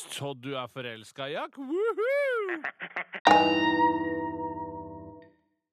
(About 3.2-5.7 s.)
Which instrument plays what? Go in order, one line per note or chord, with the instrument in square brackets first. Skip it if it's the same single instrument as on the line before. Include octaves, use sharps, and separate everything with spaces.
[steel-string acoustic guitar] E2 G2 [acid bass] D#4 [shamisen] G5 G#5 [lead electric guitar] A#5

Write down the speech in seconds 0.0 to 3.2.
Så du er forelska, Jack? Woohoo!